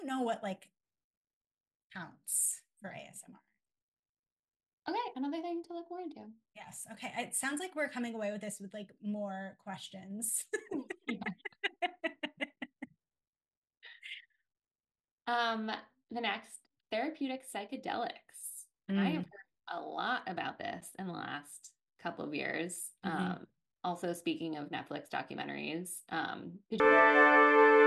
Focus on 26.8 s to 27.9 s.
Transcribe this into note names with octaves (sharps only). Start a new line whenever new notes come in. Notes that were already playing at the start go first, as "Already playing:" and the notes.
Already playing: D4 A4 C5
E5
D5 F#5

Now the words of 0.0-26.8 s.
know what like counts for ASMR. Okay, another thing to look more into. Yes. Okay. It sounds like we're coming away with this with like more questions. um, the next therapeutic psychedelics. Mm. I have heard a lot about this in the last couple of years. Mm-hmm. Um, also, speaking of Netflix documentaries, um, did